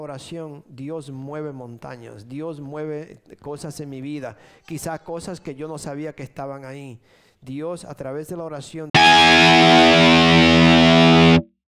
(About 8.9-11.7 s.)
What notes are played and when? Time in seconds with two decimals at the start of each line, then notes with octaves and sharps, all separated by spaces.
8.95 E2 G#5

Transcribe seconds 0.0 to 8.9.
oración Dios mueve montañas, Dios mueve cosas en mi vida, quizá cosas que yo no sabía que estaban ahí. Dios a través de la oración